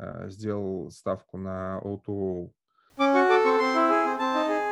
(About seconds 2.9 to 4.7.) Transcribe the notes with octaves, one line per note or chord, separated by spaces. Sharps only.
C#4 D6
F#4 C#6
A4 D6
C4 C#6
C4 C6
E4
G#4
C4
C4 A5
D#4
G#4